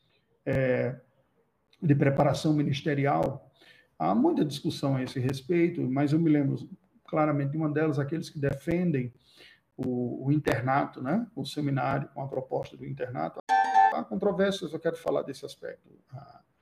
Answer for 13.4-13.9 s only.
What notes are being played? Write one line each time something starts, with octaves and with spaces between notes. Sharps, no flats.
G5 A5
A#5
F4 A4 G5 A5